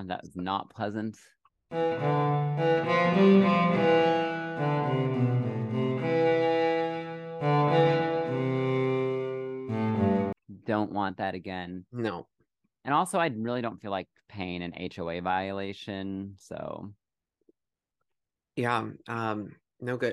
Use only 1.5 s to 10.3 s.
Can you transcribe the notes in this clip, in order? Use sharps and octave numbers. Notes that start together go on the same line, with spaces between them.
E3
D3
E3
F3
G3
F3
E3
D3
C3
B2
A2
C3
E3
D3
E3
C3
A2
G2